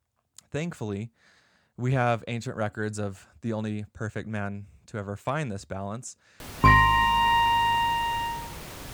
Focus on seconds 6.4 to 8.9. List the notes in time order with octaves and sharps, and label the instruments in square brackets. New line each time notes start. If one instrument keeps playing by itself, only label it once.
[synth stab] G#1 D7 [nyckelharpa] A#5 [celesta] C6 A#6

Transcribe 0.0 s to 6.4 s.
Thankfully, we have ancient records of the only perfect man to ever find this balance.